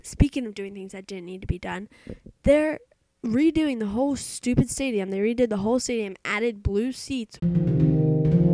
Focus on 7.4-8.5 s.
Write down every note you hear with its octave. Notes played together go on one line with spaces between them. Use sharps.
F3
D#3
C3
D#3
D#3
F3